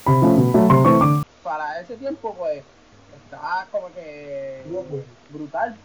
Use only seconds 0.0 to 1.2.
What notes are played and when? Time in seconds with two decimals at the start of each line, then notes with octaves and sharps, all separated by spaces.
0.06 C3 B5
0.22 F3 A3 C#4
0.38 B2
0.54 F#3 A3
0.70 C3 C6
0.85 E3 A3 C4 C#6
1.01 D3 D6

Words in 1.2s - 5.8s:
para ese tiempo, pues, estaba como que brutal,